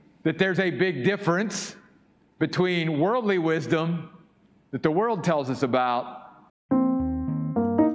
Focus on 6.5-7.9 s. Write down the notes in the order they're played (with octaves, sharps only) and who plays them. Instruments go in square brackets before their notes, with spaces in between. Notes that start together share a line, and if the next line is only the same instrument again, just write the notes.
[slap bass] F3 A#3 [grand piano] C4
[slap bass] D#2
D#3 A#3
[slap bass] G2 [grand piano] A#3
[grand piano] D#4